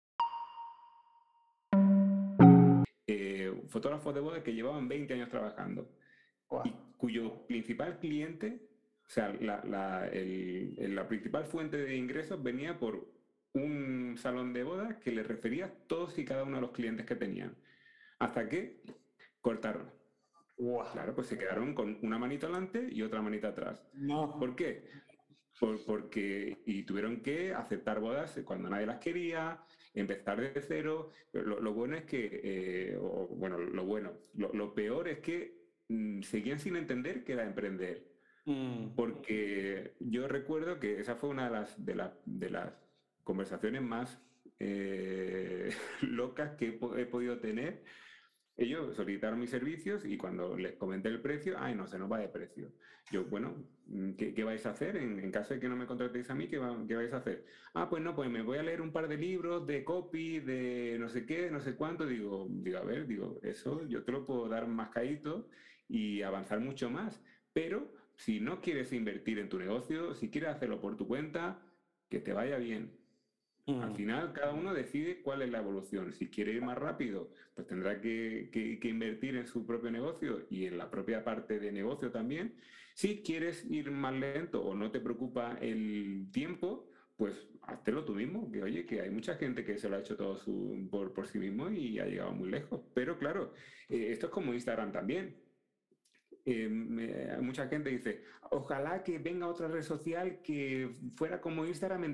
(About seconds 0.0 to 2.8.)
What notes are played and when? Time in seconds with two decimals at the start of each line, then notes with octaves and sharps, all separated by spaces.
0.20 A#5
1.73 G3
2.39 B2 F3 C#4 G#4 F#5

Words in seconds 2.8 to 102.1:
eh, fotógrafos de boda que llevaban 20 años trabajando y cuyo principal cliente o sea, la, la, principal fuente de ingresos venía por un salón de bodas que le refería todos y cada uno de los clientes que tenían. Hasta que cortaron. Claro, pues se quedaron con una manita adelante y otra manita atrás. No. ¿Por qué? porque y tuvieron que aceptar bodas cuando nadie las quería, empezar desde cero. Lo, bueno es que, eh, bueno, lo bueno, lo, peor es que mm, seguían sin entender que era emprender. Mm. Porque yo recuerdo que esa fue una de las, de, de las conversaciones más eh, locas que he, podido tener ellos solicitaron mis servicios y cuando les comenté el precio, ay, no, se nos va de precio. Yo, bueno, ¿qué, vais a hacer? En, caso de que no me contratéis a mí, ¿qué, vais a hacer? Ah, pues no, pues me voy a leer un par de libros de copy, de no sé qué, no sé cuánto. Digo, digo a ver, digo, eso yo te lo puedo dar más caído y avanzar mucho más. Pero si no quieres invertir en tu negocio, si quieres hacerlo por tu cuenta, que te vaya bien. Al final, cada uno decide cuál es la evolución. Si quiere ir más rápido, pues tendrá que, invertir en su propio negocio y en la propia parte de negocio también. Si quieres ir más lento o no te preocupa el tiempo, pues háztelo tú mismo. Que oye, que hay mucha gente que se lo ha hecho todo por, sí mismo y ha llegado muy lejos. Pero claro, eh, esto es como Instagram también. Eh, mucha gente dice, ojalá que venga otra red social que fuera como Instagram en